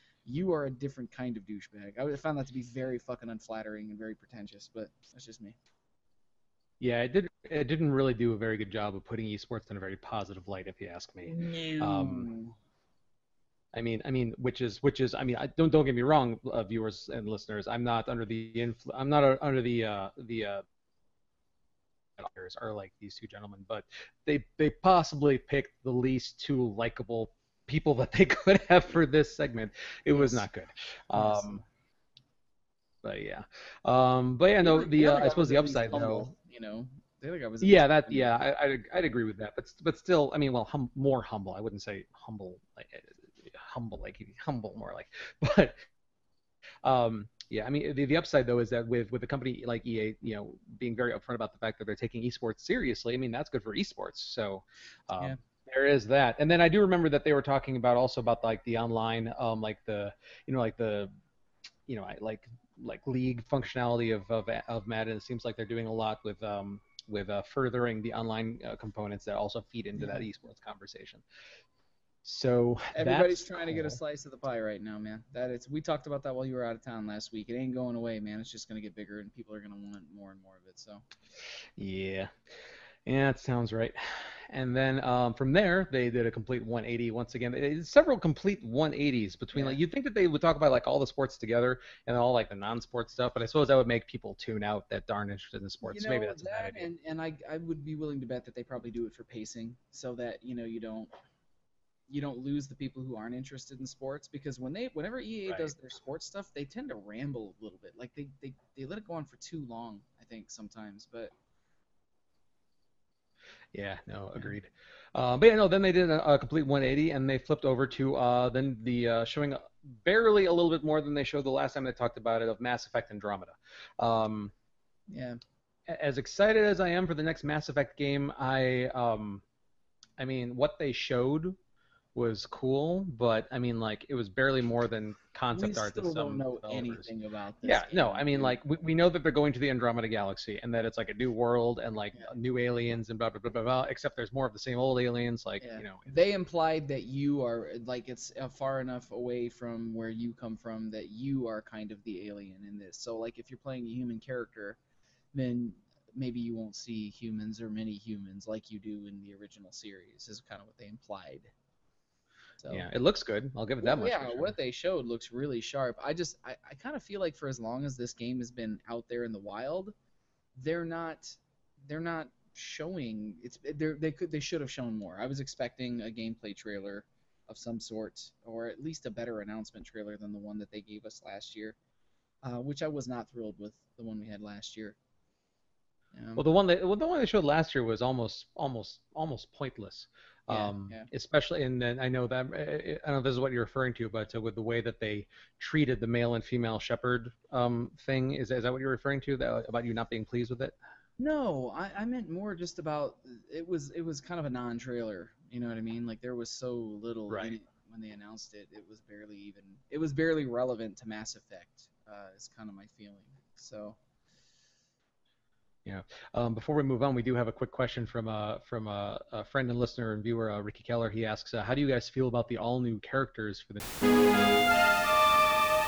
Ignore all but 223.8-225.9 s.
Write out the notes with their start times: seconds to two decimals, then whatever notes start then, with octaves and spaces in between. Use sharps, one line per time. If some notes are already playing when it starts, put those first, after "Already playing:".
224.01 G#2 B3 G#4
224.36 F5
224.70 D#5 A5
225.06 D6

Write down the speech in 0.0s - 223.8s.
you are a different kind of douchebag. I found that to be very fucking unflattering and very pretentious, but that's just me. Yeah, it did. It didn't really do a very good job of putting esports in a very positive light, if you ask me. No. Um, I mean, I mean, which is, which is, I mean, I, don't don't get me wrong, uh, viewers and listeners. I'm not under the influ- I'm not uh, under the uh, the uh, are like these two gentlemen, but they they possibly picked the least two likable people that they could have for this segment. It was not good. Yes. Um, but yeah, um, but yeah, no, the uh, I suppose the upside though. you know, the other guy was. Yeah, that yeah, I, I'd, I'd agree with that, but but still, I mean, well, hum, more humble. I wouldn't say humble, like humble, like humble, more like, but um, yeah, I mean, the, the upside though is that with with a company like EA, you know, being very upfront about the fact that they're taking esports seriously, I mean, that's good for esports. So. Um, Yeah. There is that, and then I do remember that they were talking about also about like the online, um, like the, you know, like the, you know, I- like like league functionality of of, of Madden. It seems like they're doing a lot with um with uh, furthering the online uh, components that also feed into that esports conversation. So Everybody's trying to get a slice of the pie right now, man. That it's. We talked about that while you were out of town last week. It ain't going away, man. It's just gonna get bigger, and people are gonna want more and more of it. So. Yeah. Yeah, that sounds right. And then um, from there, they did a complete 180 once again. Did several complete 180s between Yeah. like you'd think that they would talk about like all the sports together and all like the non-sports stuff, but I suppose that would make people tune out that aren't interested in sports. You know, Maybe that's a that, and and I I would be willing to bet that they probably do it for pacing, so that you know you don't you don't lose the people who aren't interested in sports because when they whenever EA Right. does their sports stuff, they tend to ramble a little bit. Like they they they let it go on for too long, I think sometimes. But Yeah, no, agreed. Uh, but yeah, no, then they did a, a complete 180 and they flipped over to uh, then the uh, showing barely a little bit more than they showed the last time they talked about it of Mass Effect Andromeda. Um, yeah, as excited as I am for the next Mass Effect game, I um, I mean, what they showed was cool, but I mean, like, it was barely more than concept we art. still to some don't know developers. anything about this. Yeah, no, I mean, like, we, we know that they're going to the Andromeda Galaxy and that it's like a new world and like Yeah. new aliens and blah blah blah blah blah. Except there's more of the same old aliens, like Yeah. you know. they implied that you are like it's uh, far enough away from where you come from that you are kind of the alien in this. So like if you're playing a human character, then maybe you won't see humans or many humans like you do in the original series. Is kind of what they implied. So. Yeah, it looks good. I'll give it that Well, much. yeah, sure. what they showed looks really sharp. I just I, I kind of feel like for as long as this game has been out there in the wild, they're not they're not showing it's they they could they should have shown more. I was expecting a gameplay trailer of some sort or at least a better announcement trailer than the one that they gave us last year, uh, which I was not thrilled with the one we had last year. Um, Well, the one that well, the one they showed last year was almost almost almost pointless. Yeah, um, yeah. Especially, and then I know that I don't know if this is what you're referring to, but uh, with the way that they treated the male and female Shepard um, thing, is, is that what you're referring to? That, about you not being pleased with it? No, I, I meant more just about it was it was kind of a non-trailer. You know what I mean? Like there was so little Right. when they announced it. It was barely even it was barely relevant to Mass Effect. Uh, is kind of my feeling. So Um, before we move on, we do have a quick question from uh, from uh, a friend and listener and viewer, uh, Ricky Keller. He asks, uh, "How do you guys feel about the all new characters for the